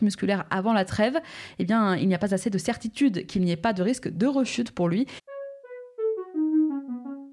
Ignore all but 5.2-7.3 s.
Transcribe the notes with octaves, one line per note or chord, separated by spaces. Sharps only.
C#5
B4
A4
F#4
D#4
D#4
C#4
B3
C#4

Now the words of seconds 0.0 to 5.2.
musculaire avant la trêve, eh bien il n'y a pas assez de certitude qu'il n'y ait pas de risque de rechute pour lui.